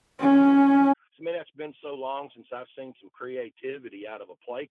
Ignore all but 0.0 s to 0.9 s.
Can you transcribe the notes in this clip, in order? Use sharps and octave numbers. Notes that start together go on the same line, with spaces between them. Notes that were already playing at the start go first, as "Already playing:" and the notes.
C#4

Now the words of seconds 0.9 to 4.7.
So, man, that's been so long since I've seen some creativity out of a play